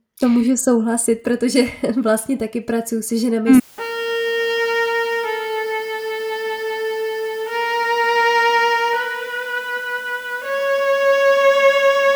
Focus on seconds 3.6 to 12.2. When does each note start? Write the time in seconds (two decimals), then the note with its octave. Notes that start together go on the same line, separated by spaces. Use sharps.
3.79 A#4
5.26 A4
7.49 A#4
8.96 B4
10.44 C#5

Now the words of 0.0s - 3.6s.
To můžu souhlasit, protože vlastně taky pracuji se ženami mm.